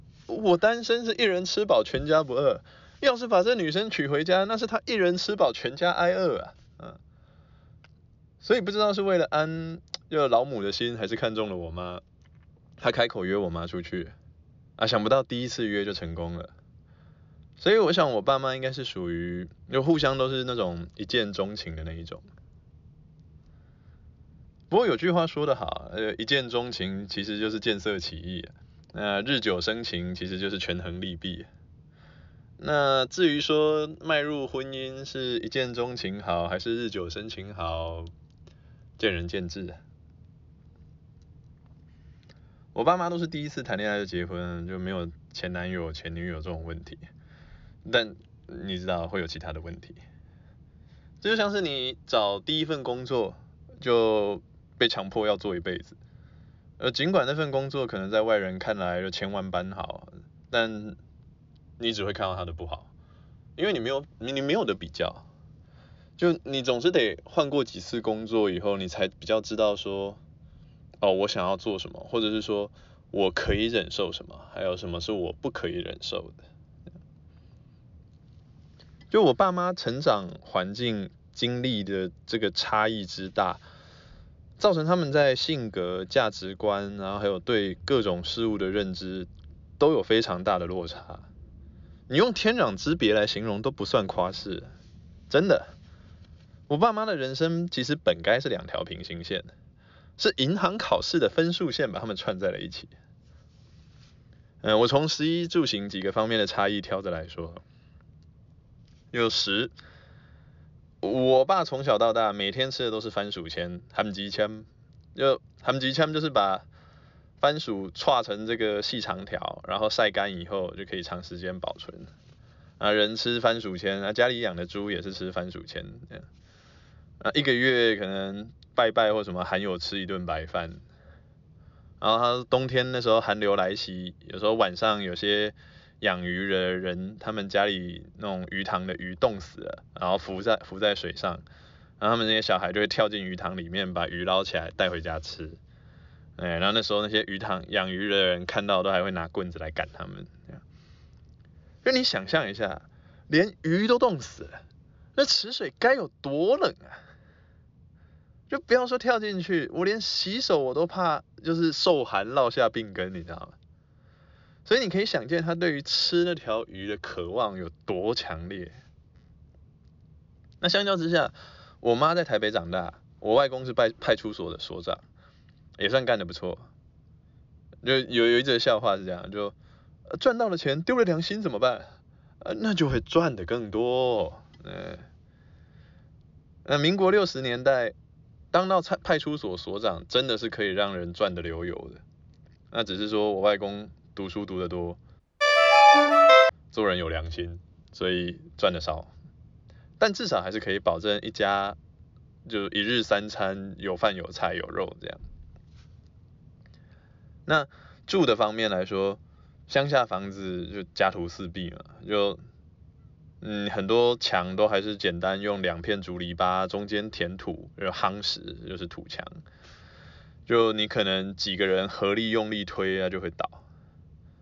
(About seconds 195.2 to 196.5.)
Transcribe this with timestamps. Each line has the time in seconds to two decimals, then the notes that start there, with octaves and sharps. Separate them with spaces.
195.41 D5
195.55 E5
195.71 G#5
195.94 D4
196.10 E5
196.29 C5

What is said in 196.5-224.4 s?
做人有良心，所以赚得少。但至少还是可以保证一家就一日三餐有饭有菜有肉这样。那住的方面来说，乡下房子就家徒四壁嘛，就嗯很多墙都还是简单用两片竹篱笆，中间填土，就夯实就是土墙。就你可能几个人合力用力推啊，就会倒。